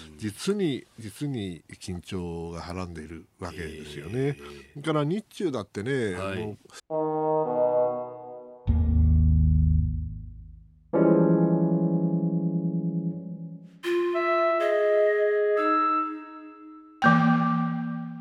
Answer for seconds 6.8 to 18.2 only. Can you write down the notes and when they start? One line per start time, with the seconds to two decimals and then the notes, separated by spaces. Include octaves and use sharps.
6.91 D#3
7.45 B2
8.67 G#1 D#2 A#3
10.93 E3 F3 G3 G#3 C#4
13.84 F4
14.15 E5
14.60 G#4 D#5
15.57 D#4 E6
17.02 E3 A#3 G5